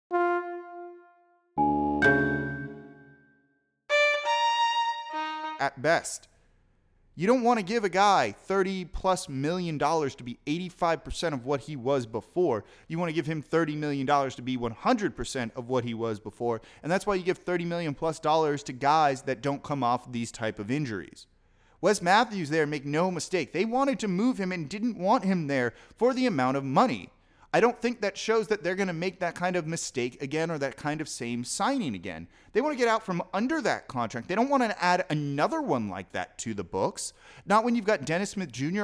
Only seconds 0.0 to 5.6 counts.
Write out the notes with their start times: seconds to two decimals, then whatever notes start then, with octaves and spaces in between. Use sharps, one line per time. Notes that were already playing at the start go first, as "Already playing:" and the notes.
0.12 F4
1.58 D2 G#5
2.02 C#3 F#5 G6
3.90 D5
4.26 A#5
5.11 D#4